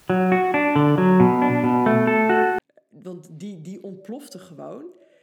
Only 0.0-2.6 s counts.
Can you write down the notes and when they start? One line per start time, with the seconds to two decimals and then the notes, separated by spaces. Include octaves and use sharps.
0.10 F#3
0.32 F#4
0.54 D4
0.76 D3
0.98 F#3
1.20 B2
1.42 D4
1.64 B2
1.86 A3
2.07 A4
2.29 F#4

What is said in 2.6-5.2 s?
Want die, die ontplofte gewoon.